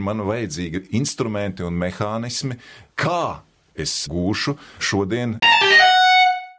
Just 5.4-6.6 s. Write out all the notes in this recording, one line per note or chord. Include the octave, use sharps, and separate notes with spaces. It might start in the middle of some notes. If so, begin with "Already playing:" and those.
A#5
A5
G4
D#5
F#5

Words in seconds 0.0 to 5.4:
man vajadzīgi instrumenti un mehānismi, kā es gūšu šodien,